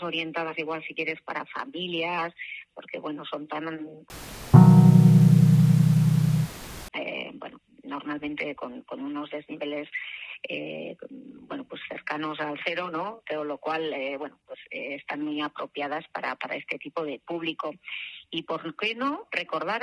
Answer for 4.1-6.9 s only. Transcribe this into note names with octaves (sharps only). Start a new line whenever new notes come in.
B2 D#3 F3 F#3